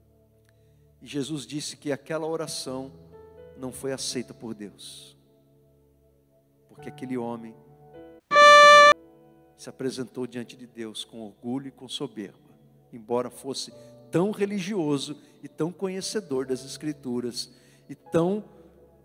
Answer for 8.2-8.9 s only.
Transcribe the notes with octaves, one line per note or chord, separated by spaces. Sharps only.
D5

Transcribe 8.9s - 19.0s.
se apresentou diante de Deus com orgulho e com soberba, embora fosse tão religioso e tão conhecedor das Escrituras e tão